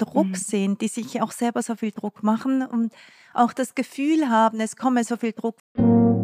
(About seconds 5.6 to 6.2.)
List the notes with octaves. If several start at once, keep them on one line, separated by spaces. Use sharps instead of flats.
A2 F#3 A#3 C4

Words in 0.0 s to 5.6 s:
Druck Mhm. sind, die sich auch selber so viel Druck machen und auch das Gefühl haben, es komme so viel Druck